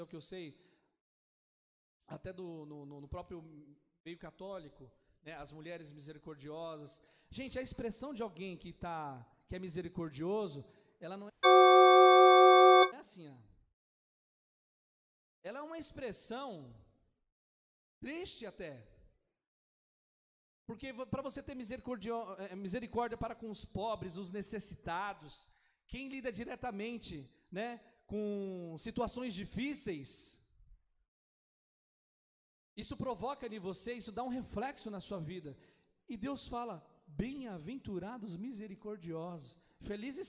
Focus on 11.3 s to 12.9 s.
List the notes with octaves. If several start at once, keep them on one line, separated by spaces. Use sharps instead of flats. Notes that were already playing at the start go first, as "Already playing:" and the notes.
F#4 C5 F#5 D6